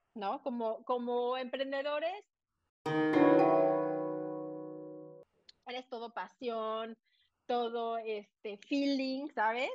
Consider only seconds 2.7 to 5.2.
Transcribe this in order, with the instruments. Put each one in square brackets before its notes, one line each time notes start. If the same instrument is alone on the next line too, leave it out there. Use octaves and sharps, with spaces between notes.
[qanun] D#3
[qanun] F#3 [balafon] D4 E4 D#5 [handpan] F#4 B4 C#5
[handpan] C#5 [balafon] E5 G5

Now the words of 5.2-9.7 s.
eres todo pasión, todo este feeling, ¿sabes?